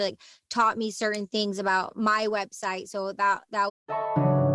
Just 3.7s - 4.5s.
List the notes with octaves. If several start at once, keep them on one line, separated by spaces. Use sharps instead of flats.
A4 D#5 E5 A5 B5 C#6
C#3 E3 F#3 C#4 D4
A#1 G#2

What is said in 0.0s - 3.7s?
like taught me certain things about my website. So that that